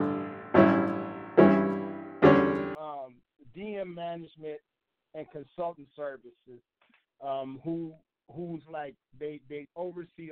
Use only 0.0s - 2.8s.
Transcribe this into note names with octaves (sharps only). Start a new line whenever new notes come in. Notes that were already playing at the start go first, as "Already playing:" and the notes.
Already playing: A1 G2 D3
A1 G2 F#3 C#4 E4
G2 E3 G3 C#4 E4
E2 D3 G3 C#4